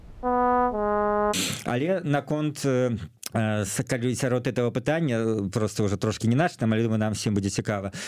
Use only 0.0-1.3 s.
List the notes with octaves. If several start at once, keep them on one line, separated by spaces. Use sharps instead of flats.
B3
G#3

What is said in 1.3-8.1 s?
Але наконт калі сярод этого пытання просто уже трошки не наш там думаю нам всем будзе цікава